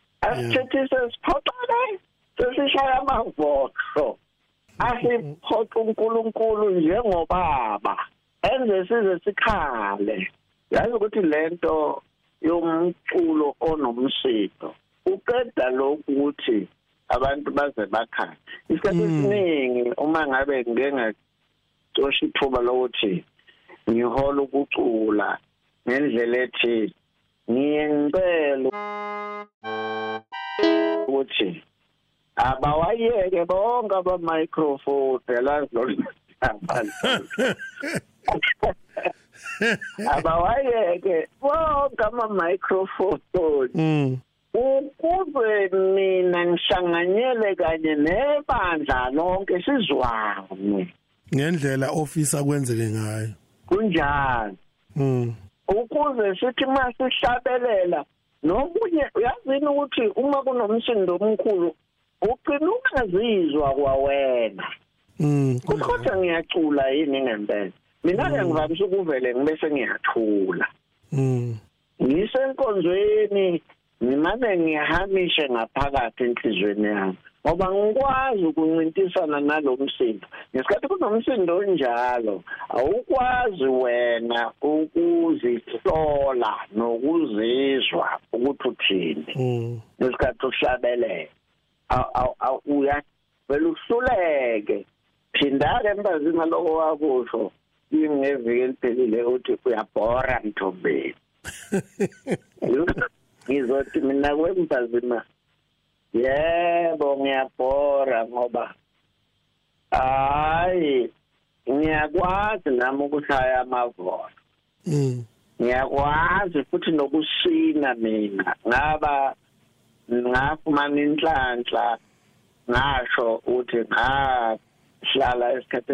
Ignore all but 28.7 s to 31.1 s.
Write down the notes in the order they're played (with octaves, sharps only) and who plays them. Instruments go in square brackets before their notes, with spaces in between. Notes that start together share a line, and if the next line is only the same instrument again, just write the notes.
[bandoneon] G#3 G#4
A2 A3 G5
G5 A#5 B5
[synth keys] G#3 E4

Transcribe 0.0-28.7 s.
Asithethise siphoqele sesishaya amavoxo asiphoqa uNkulunkulu njengobaba. Enze size sikhale. Yazi ukuthi lento yomculo onomsindo uqeda lokhu ukuthi abantu baze bakhale. Isikhathi esiningi uma ngabe ngeke ngacosha ithuba lokuthi ngihola ukucula ngendlela ethi ngiye ngicela